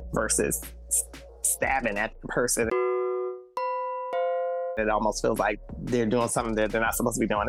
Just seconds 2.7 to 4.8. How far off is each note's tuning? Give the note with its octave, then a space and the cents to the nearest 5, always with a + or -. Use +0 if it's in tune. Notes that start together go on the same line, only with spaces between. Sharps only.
F#4 +0 B4 +0 D6 +45
C5 -30 B5 +5
C5 -15 F5 -10